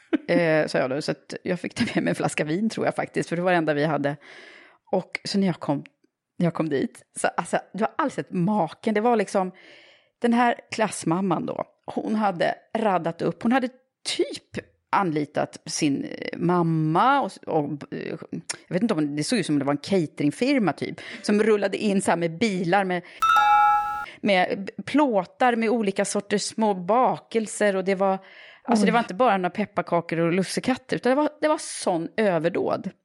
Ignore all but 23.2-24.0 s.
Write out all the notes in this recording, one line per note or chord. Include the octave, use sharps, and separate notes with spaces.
E6
F6
G#5